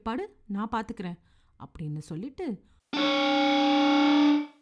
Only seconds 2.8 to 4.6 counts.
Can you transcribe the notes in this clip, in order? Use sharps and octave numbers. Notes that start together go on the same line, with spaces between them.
D4 C#5